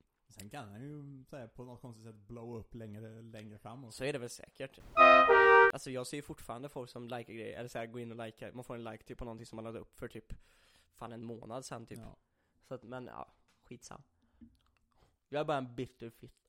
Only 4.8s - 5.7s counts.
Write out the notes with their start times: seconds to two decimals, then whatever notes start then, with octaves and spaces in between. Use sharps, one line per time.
4.98 C4 F4 D#5 E5 D#6
5.29 G4 A#4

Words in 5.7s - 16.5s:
Alltså jag ser ju fortfarande folk som likar grejer, eller så här, går in och likar, man får en like typ på någonting som man laddade upp för typ Fan en månad sen typ. Ja. Så att, men ja, skitsam. Jag är bara en bitter fitt.